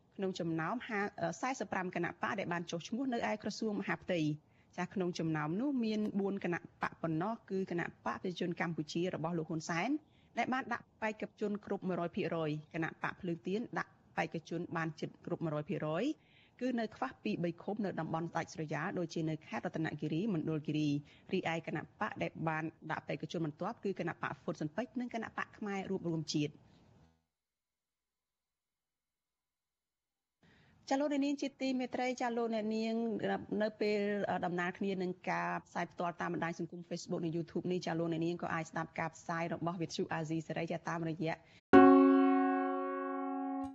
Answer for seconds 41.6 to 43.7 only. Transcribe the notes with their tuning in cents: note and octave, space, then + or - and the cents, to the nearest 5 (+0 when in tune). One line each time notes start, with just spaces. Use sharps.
C#4 -35 F#4 +0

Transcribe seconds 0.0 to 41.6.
ក្នុងចំណោម 45គណៈបកដែលបានចុះឈ្មោះនៅឯក្រសួងមហាផ្ទៃ ចាក្នុងចំណោមនោះមាន4គណៈបកប៉ុណ្ណោះគឺគណៈបកប្រជាជនកម្ពុជារបស់លោកហ៊ុនសែន ដែលបានដាក់បេក្ខជនគ្រប់ 100%គណៈបកភ្លើងទៀនដាក់បេក្ខជនបានជិតគ្រប់ 100%គឺនៅខ្វះពី3ឃុំនៅតំបន់ដាច់ស្រយាលដូចជានៅខេត្តរតនគិរីមណ្ឌលគិរី រីឯគណៈបកដែលបានដាក់បេក្ខជនបន្ទាប់គឺគណៈបកហ្វុតសិនពេជ្រនិងគណៈបកខ្មែររួបរวมជាតិចាលោកនាងជាទីមេត្រីចាលោកអ្នកនាងនៅពេល ដំណើរគ្នានឹងការផ្សាយផ្ទាល់តាមបណ្ដាញសង្គម Facebook និង YouTube នេះចាលោកអ្នកនាងក៏អាចស្ដាប់ការផ្សាយរបស់ Vithu Azizi សេរីចាតាមរយៈ